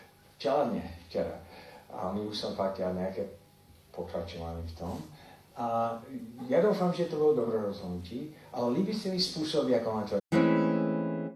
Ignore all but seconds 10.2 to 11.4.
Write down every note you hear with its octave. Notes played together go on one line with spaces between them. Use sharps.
E3 G#3 A3 C4 C#4 E4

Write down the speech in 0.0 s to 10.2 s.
Včera mě, včera. A my už jsem fakt dělal nějaké pokračování v tom. A já doufám, že to bylo dobré rozhodnutí, ale líbí se mi způsob, jak ona to